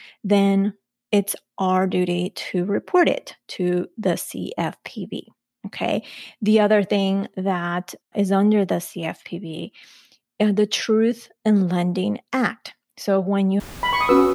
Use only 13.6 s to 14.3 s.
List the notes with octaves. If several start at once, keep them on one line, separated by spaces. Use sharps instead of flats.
B5
C#6
D#6
C#4 F#4 B4 E6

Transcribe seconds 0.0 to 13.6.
then it's our duty to report it to the CFPB. Okay. The other thing that is under the CFPB, uh, the Truth in Lending Act. So when you